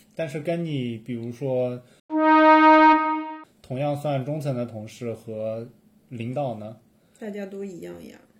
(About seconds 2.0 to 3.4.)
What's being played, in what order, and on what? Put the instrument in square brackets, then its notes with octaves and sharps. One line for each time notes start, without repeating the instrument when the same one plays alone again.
[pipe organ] D#4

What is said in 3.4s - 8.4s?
同样算中层的同事和领导呢，大家都一样呀。